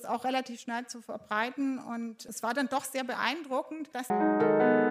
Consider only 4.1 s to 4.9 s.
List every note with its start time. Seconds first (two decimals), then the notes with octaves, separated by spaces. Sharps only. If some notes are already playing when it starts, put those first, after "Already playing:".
Already playing: F#3 G#3
4.20 D#4
4.40 D#3 A4
4.60 B3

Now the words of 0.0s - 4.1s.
auch relativ schnell zu verbreiten. Und es war dann doch sehr beeindruckend, dass